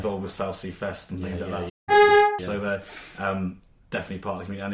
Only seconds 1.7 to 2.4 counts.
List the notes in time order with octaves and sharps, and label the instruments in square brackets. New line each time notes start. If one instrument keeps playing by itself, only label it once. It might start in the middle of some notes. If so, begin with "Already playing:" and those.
[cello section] G#4